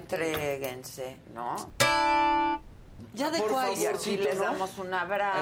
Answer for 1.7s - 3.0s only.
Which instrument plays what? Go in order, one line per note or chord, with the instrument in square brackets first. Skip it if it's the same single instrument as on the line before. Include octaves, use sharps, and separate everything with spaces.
[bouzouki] D4 E4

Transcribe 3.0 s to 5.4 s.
Ya de por cuáis. favor, y les damos un abrazo.